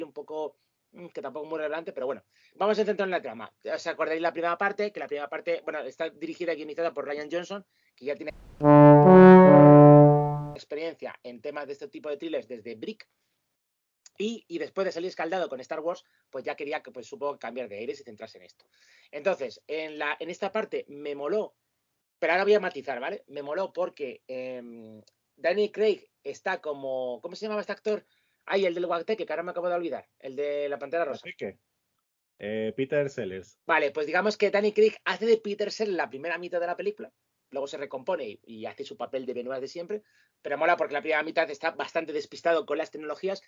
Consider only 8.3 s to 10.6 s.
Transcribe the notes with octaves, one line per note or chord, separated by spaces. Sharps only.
D3
F#3
D3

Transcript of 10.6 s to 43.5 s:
experiencia en temas de este tipo de thrillers desde Brick. Y, y después de salir escaldado con Star Wars, pues ya quería que, pues supongo, cambiar de aires y centrarse en esto. Entonces, en, la, en esta parte me moló Pero ahora voy a matizar, ¿vale? Me moló porque eh, Danny Craig está como. ¿Cómo se llamaba este actor? Ay, el del Guateque, que ahora me acabo de olvidar. El de la Pantera Rosa. ¿Qué? Eh, Peter Sellers. Vale, pues digamos que Danny Craig hace de Peter Sellers la primera mitad de la película. Luego se recompone y, y hace su papel de Benoit de siempre. Pero mola porque la primera mitad está bastante despistado con las tecnologías.